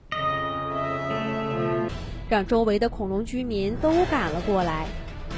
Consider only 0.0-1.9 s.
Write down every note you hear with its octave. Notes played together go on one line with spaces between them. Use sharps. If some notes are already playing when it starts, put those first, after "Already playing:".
F2 C#3 D#5
E5
A3
B2 F3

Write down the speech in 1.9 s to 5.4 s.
让周围的恐龙居民都赶了过来，